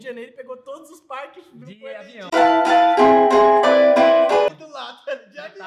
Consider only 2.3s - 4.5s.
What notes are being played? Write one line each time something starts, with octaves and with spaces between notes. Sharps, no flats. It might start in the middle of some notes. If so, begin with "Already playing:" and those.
E4 B4 F5 A5
E4 B4 F5 A5
C4 E4 G#4
C4 E4 G#4
C4 E4 B4 D5
C4 E4 B4 D5
D4 G#4 B4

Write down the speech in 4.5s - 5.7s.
vendido lá, tá? de avião.